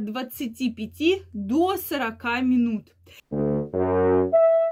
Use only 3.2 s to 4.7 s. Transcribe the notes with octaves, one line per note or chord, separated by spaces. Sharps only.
D2
F#2
E5